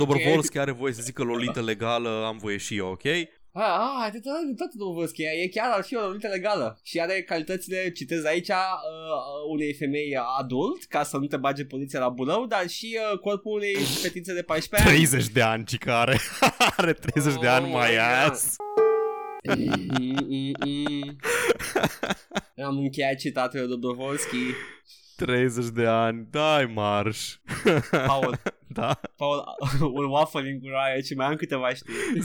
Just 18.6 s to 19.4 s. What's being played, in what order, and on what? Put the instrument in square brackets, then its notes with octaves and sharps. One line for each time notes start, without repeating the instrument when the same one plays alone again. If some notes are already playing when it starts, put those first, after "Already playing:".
Already playing: [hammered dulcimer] G#4
[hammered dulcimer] G4 [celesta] A4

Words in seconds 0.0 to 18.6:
Dobrovolski are voie să zică lolită legală, am voie și eu, ok? Ah, ah, de tot, tot nu văd că e chiar ar fi o lolită legală și are calitățile, citez aici, uh, uh, unei femei adult, ca să nu te bage poliția la bulău, dar și uh, corpul unei fetițe de 14 ani. 30 de ani, ci care are 30 de ani Oh mai my ass.